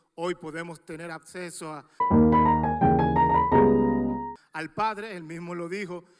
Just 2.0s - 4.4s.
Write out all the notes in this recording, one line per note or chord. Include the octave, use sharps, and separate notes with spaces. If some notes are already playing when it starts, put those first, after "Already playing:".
Already playing: B5
D#2 D#3 A#3
B5
A#5
G#5
D#2 C#3 E3 G5
G#5
A#5
A#5
B5
C#2 C#3 G3 B3 A#5